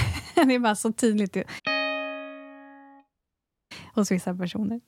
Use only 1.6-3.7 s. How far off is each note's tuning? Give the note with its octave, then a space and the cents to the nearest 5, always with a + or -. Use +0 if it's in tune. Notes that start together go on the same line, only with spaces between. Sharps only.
C#4 +0 D#5 +0